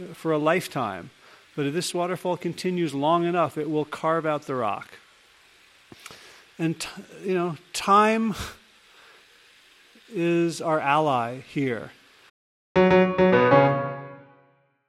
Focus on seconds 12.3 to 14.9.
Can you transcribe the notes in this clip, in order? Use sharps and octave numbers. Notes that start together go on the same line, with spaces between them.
F#3
F#3
F#3
B2 B3
C#3 C#4